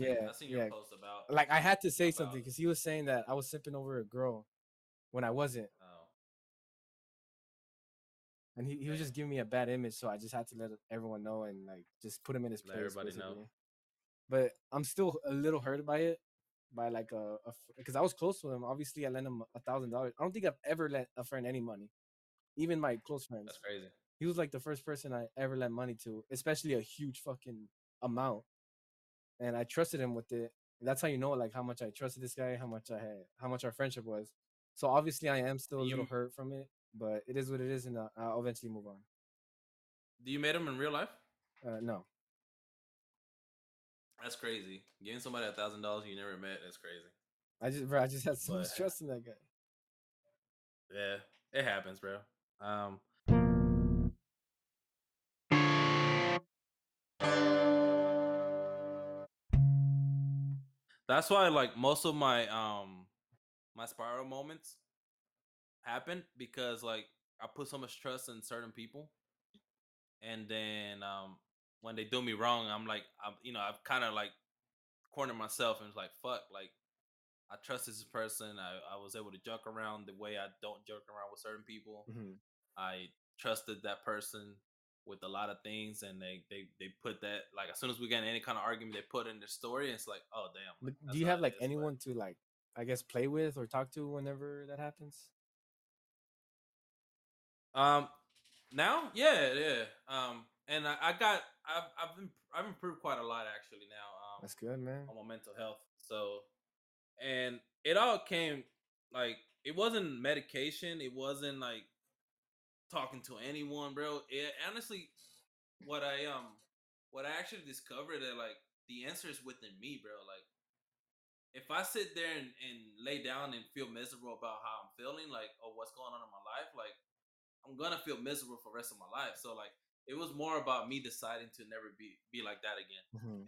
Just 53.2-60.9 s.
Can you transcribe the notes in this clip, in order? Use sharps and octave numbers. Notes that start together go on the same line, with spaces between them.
D1 B2 F3 A#3
D3 F3 C#5
G2 D3 D4
C#3